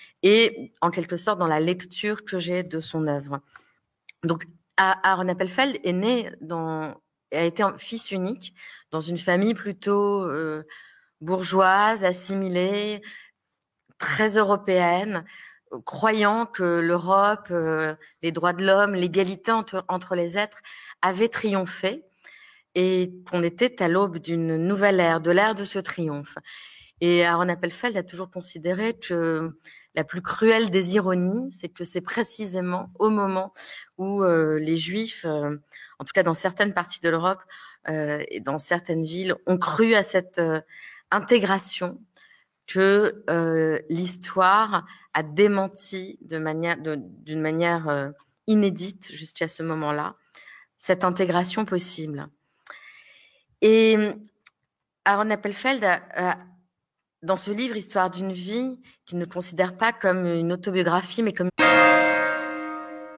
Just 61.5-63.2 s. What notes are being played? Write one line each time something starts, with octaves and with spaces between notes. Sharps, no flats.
D#4 C5 C#5 D#5 F5